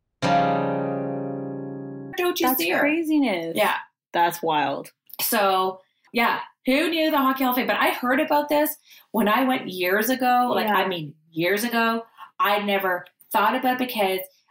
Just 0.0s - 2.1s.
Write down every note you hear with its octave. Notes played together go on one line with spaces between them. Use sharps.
C#3 F3 G3 D#4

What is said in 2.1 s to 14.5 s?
Don't you that's see her?" craziness. Yeah. that's wild. So yeah, who knew the Hockey Hall of Fame? But I heard about this when I went years ago. Like Yeah. I mean, years ago. I never thought about it because.